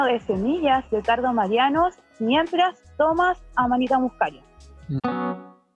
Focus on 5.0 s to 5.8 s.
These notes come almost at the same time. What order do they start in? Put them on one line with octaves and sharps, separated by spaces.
B3 C#4 F#3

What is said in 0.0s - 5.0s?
de semillas de cardo marianos, mientras tomas amanita muscaria